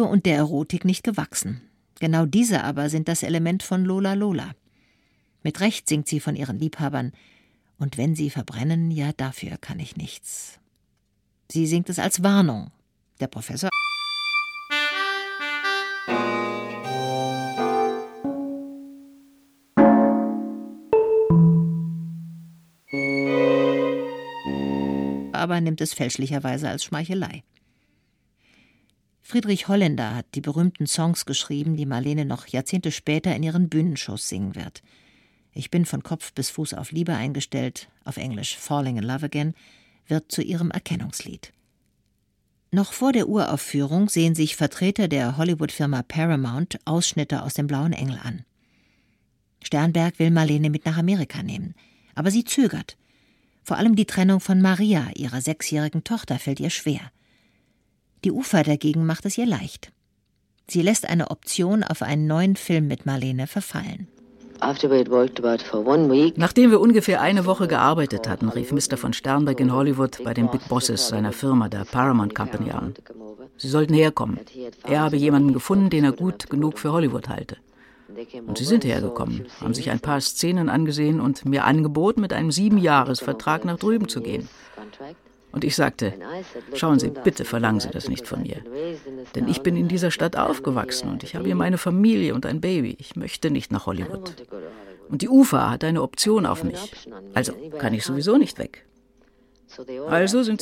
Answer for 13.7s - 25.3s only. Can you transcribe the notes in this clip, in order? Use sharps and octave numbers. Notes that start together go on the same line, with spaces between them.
D6
D4
G4
D4
G4
A#2 G#3 B3 F#4
C3 G5
B3 F4 G4 A4
C#4
A3 C#4 D#4 F4 C#5
A4
E3
C#3 C#7
B4 C5 D#5
A#5
C#2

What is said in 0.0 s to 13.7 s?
und der Erotik nicht gewachsen. Genau diese aber sind das Element von Lola Lola. Mit Recht singt sie von ihren Liebhabern, und wenn sie verbrennen, ja dafür kann ich nichts. Sie singt es als Warnung, der Professor